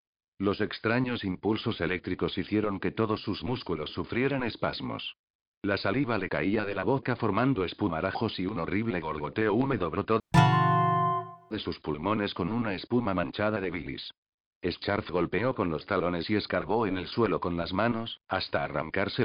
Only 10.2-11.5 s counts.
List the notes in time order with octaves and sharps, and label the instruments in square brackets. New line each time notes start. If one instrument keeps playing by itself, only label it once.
[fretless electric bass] A#2 C#3 E3 [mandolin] F#4 F5 A5 [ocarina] B5
[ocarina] C6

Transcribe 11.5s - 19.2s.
de sus pulmones con una espuma manchada de bilis. Scharf golpeó con los talones y escarbó en el suelo con las manos, hasta arrancarse